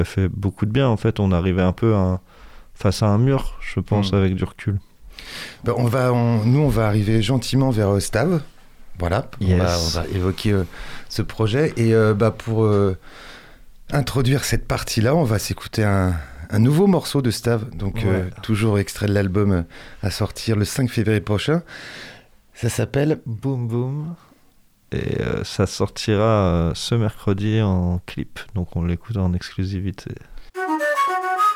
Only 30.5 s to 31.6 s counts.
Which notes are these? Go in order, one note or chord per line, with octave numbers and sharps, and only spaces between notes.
F#4
D#4
D5
C#6
F#4
F#4
D#6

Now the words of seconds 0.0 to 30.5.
fait beaucoup de bien. En fait, on arrivait un peu à- face à un mur, je pense, Mm. avec du recul. Bah, on va, on- nous, on va arriver gentiment vers euh, Stav. Voilà, on, va, on va évoquer euh, ce projet. Et euh, bah, pour introduire cette partie-là, on va s'écouter un, un nouveau morceau de Stav. Donc, Ouais. toujours extrait de l'album à sortir le 5 février prochain. Ça s'appelle Boom Boom. Et euh, ça sortira euh, ce mercredi en clip, donc on l'écoute en exclusivité.